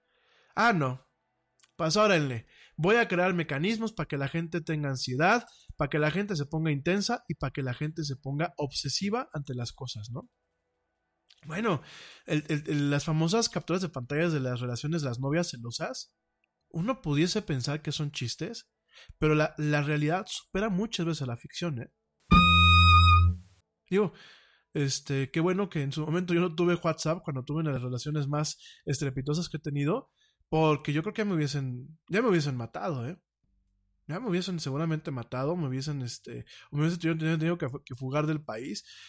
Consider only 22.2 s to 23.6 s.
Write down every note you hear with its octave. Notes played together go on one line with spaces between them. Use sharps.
F2 D#6